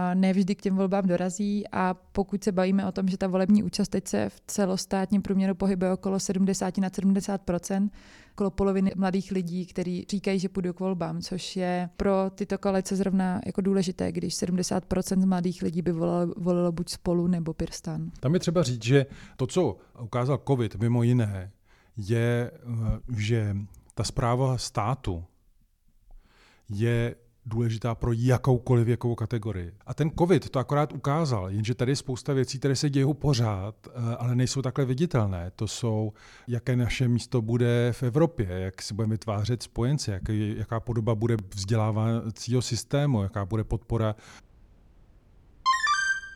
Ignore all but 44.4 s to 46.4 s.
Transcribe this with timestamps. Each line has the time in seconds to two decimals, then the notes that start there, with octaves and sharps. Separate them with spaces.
45.66 C6
45.73 A#6
45.80 A6
45.87 D6
45.94 G6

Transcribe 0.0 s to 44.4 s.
nevždy k těm volbám dorazí a pokud se bavíme o tom, že ta volební účast teď se v celostátním průměru pohybuje okolo 70 na 70 okolo poloviny mladých lidí, kteří říkají, že půjdou k volbám, což je pro tyto koalice zrovna jako důležité, když 70 z mladých lidí by volilo, volilo buď spolu nebo Pirstan. Tam je třeba říct, že to, co ukázal COVID mimo jiné, je, eh, že ta zpráva státu je důležitá pro jakoukoliv věkovou kategorii. A ten COVID to akorát ukázal, jenže tady je spousta věcí, které se dějí pořád, eh, ale nejsou takhle viditelné. To jsou, jaké naše místo bude v Evropě, jak si budeme vytvářet spojenci, jak, jaká podoba bude vzdělávacího systému, jaká bude podpora